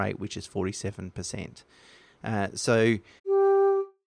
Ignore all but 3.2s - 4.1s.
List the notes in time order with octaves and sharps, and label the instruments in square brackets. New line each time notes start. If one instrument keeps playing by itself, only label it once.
[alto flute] G4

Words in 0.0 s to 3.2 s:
rate, which is 47%. Uh, so,